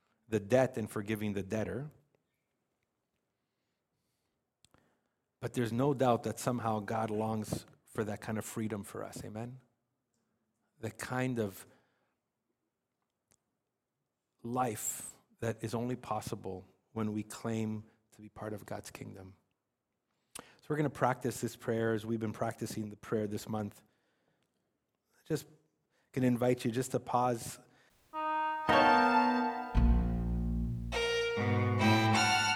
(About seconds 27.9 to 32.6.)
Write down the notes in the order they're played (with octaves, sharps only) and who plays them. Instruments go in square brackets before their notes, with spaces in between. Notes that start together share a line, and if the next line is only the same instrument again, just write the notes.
[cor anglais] D#4
[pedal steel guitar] B3 A#4 G5 [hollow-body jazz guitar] D#4 C#5 [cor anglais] F5 [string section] A5
[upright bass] A#1 A#3
[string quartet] A#4
G#2 B2
A2 E4 G5
F#5 A5 F6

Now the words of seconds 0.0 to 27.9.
the debt and forgiving the debtor. But there's no doubt that somehow God longs for that kind of freedom for us. Amen? The kind of life that is only possible when we claim to be part of God's kingdom. So we're going to practice this prayer as we've been practicing the prayer this month. Just can invite you just to pause